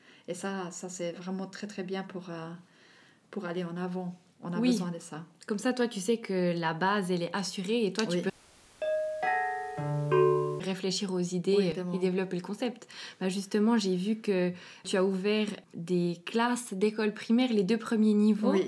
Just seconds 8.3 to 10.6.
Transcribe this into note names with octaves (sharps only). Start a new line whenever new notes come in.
D#5
G#4 A4 F#5 A#6
D3
F#4 A4 C6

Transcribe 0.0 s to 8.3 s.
Et ça, ça c'est vraiment très très bien pour, pour aller en avant. On a besoin de ça. Comme ça, toi, tu sais que la base, elle est assurée et toi, tu peux